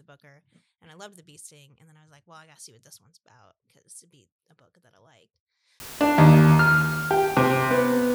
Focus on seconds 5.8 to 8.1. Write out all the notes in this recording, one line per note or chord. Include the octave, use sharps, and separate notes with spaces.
D4
D#2
F6
G4
C3
B3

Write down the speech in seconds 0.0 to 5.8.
the Booker, and I loved the Bee Sting. And then I was like, well, I gotta see what this one's about because it'd be a book that I liked.